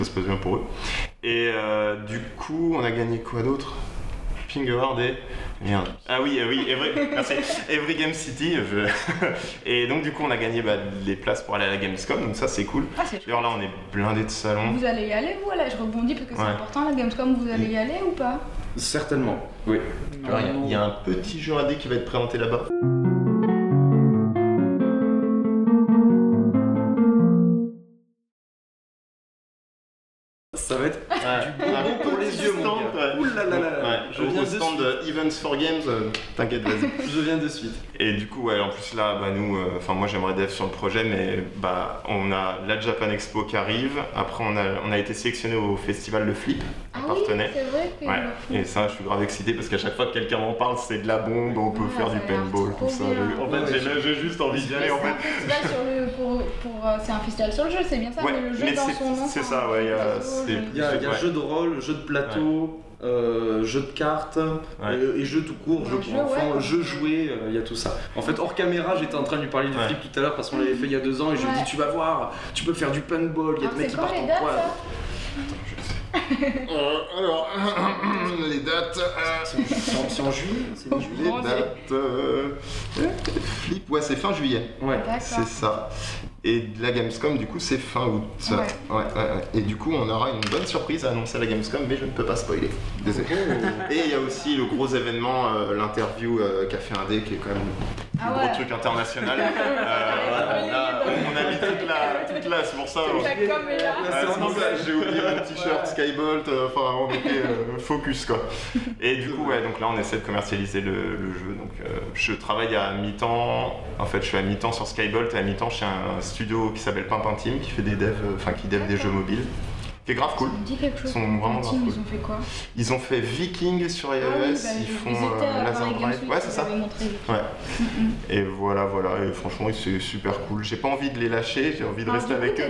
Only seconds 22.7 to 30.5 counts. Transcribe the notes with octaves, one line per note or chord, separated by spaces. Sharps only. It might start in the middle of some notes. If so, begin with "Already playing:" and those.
Already playing: F4
C3
F#3
A3
A4
F#3 F#4
C#3
A3
A2
A2 F4
F#3 C#4
A3 C4
A3
A3
A3
A3 A#3
A3 A#3
F#3
A2
A2 C4
A3 C4
A3 A#3
F3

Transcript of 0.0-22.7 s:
se passe bien pour eux. Et euh, du coup, on a gagné quoi d'autre? Ping Award et Merde. Ah oui, ah oui, Every, merci. Every Game City. et donc du coup, on a gagné bah, les places pour aller à la Gamescom, donc ça c'est cool. Ah, D'ailleurs là, on est blindé de salons. Vous allez y aller, vous là Je rebondis parce que c'est important la Gamescom. Vous allez y aller ou pas? Certainement, oui. Il y, a un petit jeu indé qui va être présenté là-bas.